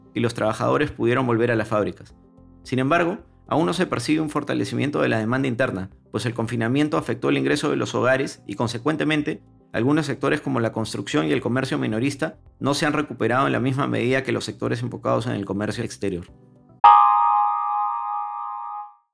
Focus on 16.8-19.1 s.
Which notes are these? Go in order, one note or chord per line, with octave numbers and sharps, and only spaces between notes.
G#5 A#5 C6 D6 D#6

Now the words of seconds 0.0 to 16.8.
y los trabajadores pudieron volver a las fábricas. Sin embargo, aún no se percibe un fortalecimiento de la demanda interna, pues el confinamiento afectó el ingreso de los hogares y, consecuentemente, algunos sectores como la construcción y el comercio minorista no se han recuperado en la misma medida que los sectores enfocados en el comercio exterior.